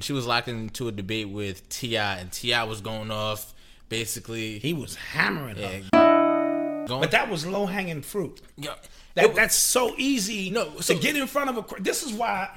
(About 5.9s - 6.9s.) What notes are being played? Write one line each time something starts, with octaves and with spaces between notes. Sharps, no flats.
D4 E4 D#5 F#5